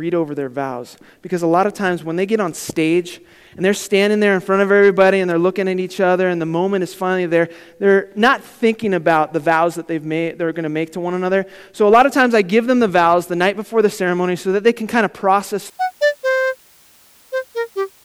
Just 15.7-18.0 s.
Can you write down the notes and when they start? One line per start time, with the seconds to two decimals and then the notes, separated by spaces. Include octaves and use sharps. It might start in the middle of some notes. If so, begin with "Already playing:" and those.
15.79 F#5
16.01 D5
16.24 C5
17.32 C5
17.55 A#4
17.76 G4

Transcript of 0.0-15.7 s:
read over their vows. Because a lot of times when they get on stage and they're standing there in front of everybody and they're looking at each other and the moment is finally there, they're not thinking about the vows that they've made, they're going to make to one another. So a lot of times I give them the vows the night before the ceremony so that they can kind of process